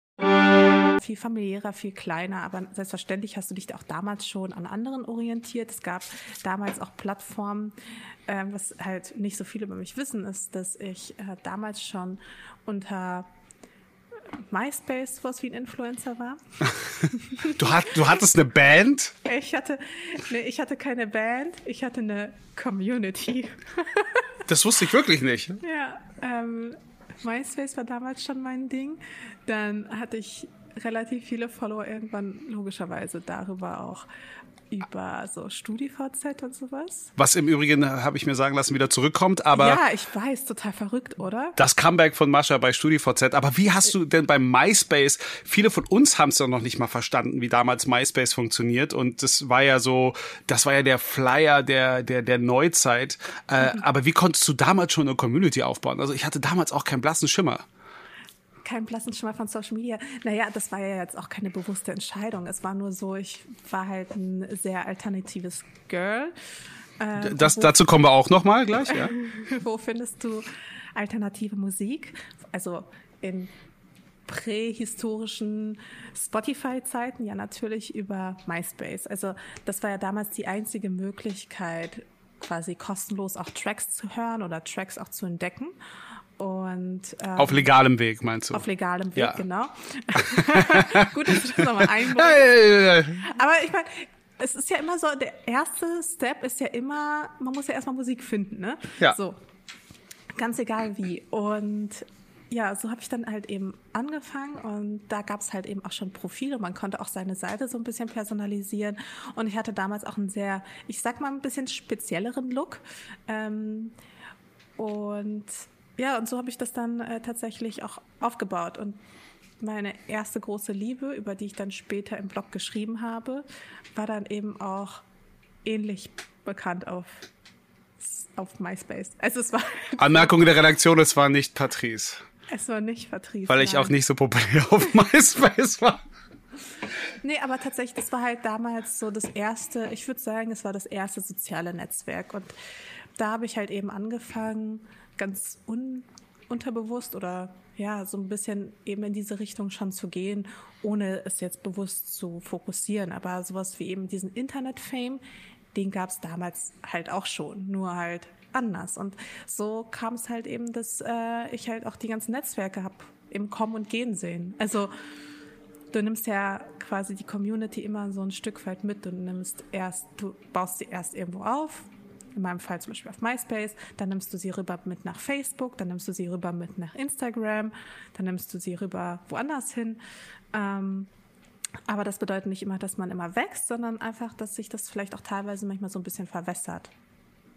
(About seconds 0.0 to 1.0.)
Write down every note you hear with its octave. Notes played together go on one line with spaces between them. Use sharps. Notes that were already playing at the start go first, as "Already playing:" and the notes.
G3 D4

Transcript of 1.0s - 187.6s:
viel familiärer, viel kleiner, aber selbstverständlich hast du dich auch damals schon an anderen orientiert. Es gab damals auch Plattformen, äh, was halt nicht so viele über mich wissen, ist, dass ich äh, damals schon unter MySpace was wie ein Influencer war. du, hat, du hattest eine Band? Ich hatte, nee, ich hatte keine Band, ich hatte eine Community. das wusste ich wirklich nicht. Ja, ähm, MySpace war damals schon mein Ding. Dann hatte ich relativ viele Follower irgendwann logischerweise darüber auch über so StudiVZ und sowas. Was im Übrigen, habe ich mir sagen lassen, wieder zurückkommt, aber. Ja, ich weiß, total verrückt, oder? Das Comeback von Mascha bei StudiVZ. Aber wie hast du denn beim MySpace, viele von uns haben es ja noch nicht mal verstanden, wie damals MySpace funktioniert. Und das war ja so, das war ja der Flyer der, der, der Neuzeit. Äh, mhm. Aber wie konntest du damals schon eine Community aufbauen? Also ich hatte damals auch keinen blassen Schimmer keinen blassen Schimmer von Social Media. Naja, das war ja jetzt auch keine bewusste Entscheidung. Es war nur so, ich war halt ein sehr alternatives Girl. Äh, das, wo, dazu kommen wir auch nochmal gleich, ja. wo findest du alternative Musik? Also in prähistorischen Spotify-Zeiten ja natürlich über MySpace. Also das war ja damals die einzige Möglichkeit, quasi kostenlos auch Tracks zu hören oder Tracks auch zu entdecken. Und, ähm, auf legalem Weg, meinst du? Auf legalem Weg, ja. genau. Gut, dass du das nochmal einbringst. Aber ich meine, es ist ja immer so, der erste Step ist ja immer, man muss ja erstmal Musik finden, ne? Ja. So. Ganz egal wie. Und ja, so habe ich dann halt eben angefangen und da gab es halt eben auch schon Profile. Man konnte auch seine Seite so ein bisschen personalisieren und ich hatte damals auch einen sehr, ich sag mal, ein bisschen spezielleren Look. Ähm, und ja, und so habe ich das dann äh, tatsächlich auch aufgebaut und meine erste große Liebe, über die ich dann später im Blog geschrieben habe, war dann eben auch ähnlich bekannt auf auf MySpace. Also es war Anmerkung der Redaktion, es war nicht Patrice. Es war nicht Patrice. Weil ich nein. auch nicht so populär auf MySpace war. Nee, aber tatsächlich, das war halt damals so das erste, ich würde sagen, es war das erste soziale Netzwerk. Und da habe ich halt eben angefangen, ganz un unterbewusst oder ja, so ein bisschen eben in diese Richtung schon zu gehen, ohne es jetzt bewusst zu fokussieren. Aber sowas wie eben diesen Internet-Fame, den gab es damals halt auch schon, nur halt anders. Und so kam es halt eben, dass äh, ich halt auch die ganzen Netzwerke habe im Kommen und Gehen sehen. Also du nimmst ja quasi die Community immer so ein Stück weit mit. Du nimmst erst, du baust sie erst irgendwo auf. In meinem Fall zum Beispiel auf MySpace, dann nimmst du sie rüber mit nach Facebook, dann nimmst du sie rüber mit nach Instagram, dann nimmst du sie rüber woanders hin. Ähm, aber das bedeutet nicht immer, dass man immer wächst, sondern einfach, dass sich das vielleicht auch teilweise manchmal so ein bisschen verwässert.